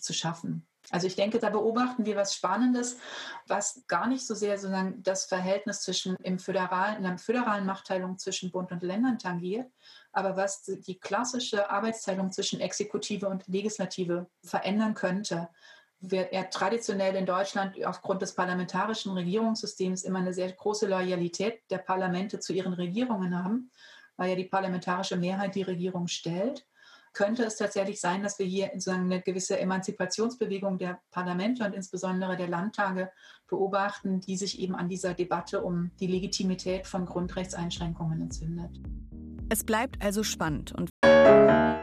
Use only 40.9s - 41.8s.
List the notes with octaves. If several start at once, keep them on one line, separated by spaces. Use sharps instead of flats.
D#2 C#5
C#3 G#3 E5
D#2